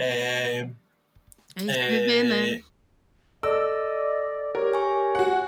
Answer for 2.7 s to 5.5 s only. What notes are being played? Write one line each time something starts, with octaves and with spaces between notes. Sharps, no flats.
A4 D5 D#5 E6
G4 A#4 C#5
G#5 C#6
F#4 F#5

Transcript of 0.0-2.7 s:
É, é escrever, né?